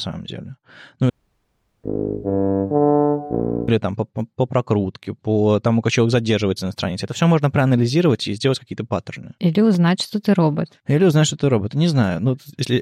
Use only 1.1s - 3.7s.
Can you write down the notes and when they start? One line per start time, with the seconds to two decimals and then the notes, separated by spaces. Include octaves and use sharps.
1.85 G#1
2.24 G2
2.71 D3
3.31 A#1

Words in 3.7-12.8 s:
или там по, по, по прокрутке, по тому, как человек задерживается на странице. Это все можно проанализировать и сделать какие-то паттерны. Или узнать, что ты робот. Или узнать, что ты робот. Не знаю. Ну, если,